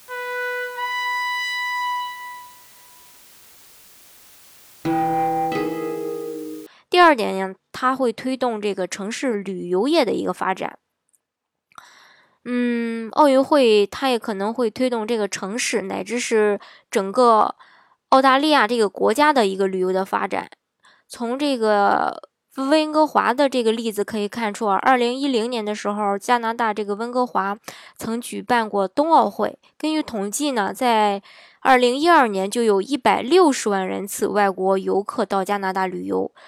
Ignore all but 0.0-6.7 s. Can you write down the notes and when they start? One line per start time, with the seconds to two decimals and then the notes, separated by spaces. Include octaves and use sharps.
0.11 B4
0.78 B5
4.85 E3 G5
5.52 D#4 G#4 A#4 E5